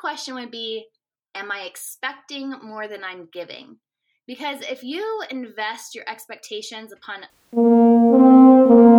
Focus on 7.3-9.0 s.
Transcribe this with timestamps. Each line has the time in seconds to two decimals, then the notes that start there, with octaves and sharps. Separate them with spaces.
7.54 A#3
8.11 C4
8.66 A#3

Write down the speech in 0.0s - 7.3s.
question would be Am I expecting more than I'm giving? Because if you invest your expectations upon